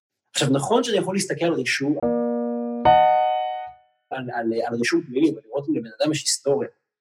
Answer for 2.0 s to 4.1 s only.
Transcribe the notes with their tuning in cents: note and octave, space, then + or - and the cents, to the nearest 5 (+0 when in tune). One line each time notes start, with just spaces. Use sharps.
A#3 +35 D5 +30
D#5 -10 F#5 +0 A5 +30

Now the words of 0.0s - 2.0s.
עכשיו, נכון שאני יכול להסתכל על רישום,